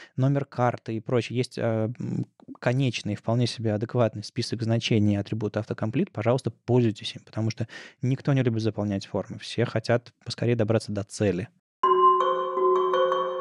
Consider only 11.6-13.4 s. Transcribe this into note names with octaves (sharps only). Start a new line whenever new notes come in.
F#4 C6
C5 C#6
F#4
C#6
C5 C#6
C#6